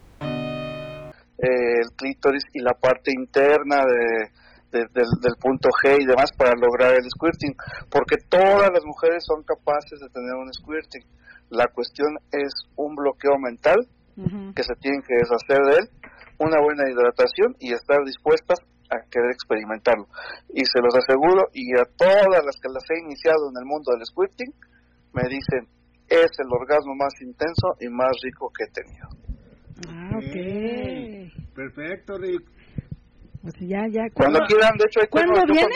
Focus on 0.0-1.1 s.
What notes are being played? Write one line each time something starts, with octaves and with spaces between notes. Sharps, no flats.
B2 D3 D#5